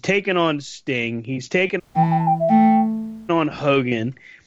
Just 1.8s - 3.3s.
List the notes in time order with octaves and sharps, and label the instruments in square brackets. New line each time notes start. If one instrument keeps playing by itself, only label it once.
[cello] E3 [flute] G5
[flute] A5
G5
A5
G5
E5
[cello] A3 [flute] G5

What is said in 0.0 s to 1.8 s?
taken on Sting. He's taken